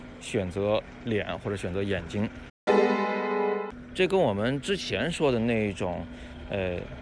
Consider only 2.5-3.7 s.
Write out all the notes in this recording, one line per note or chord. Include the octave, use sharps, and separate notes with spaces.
G3 G#3 B3 A4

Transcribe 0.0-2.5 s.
选择脸或者选择眼睛，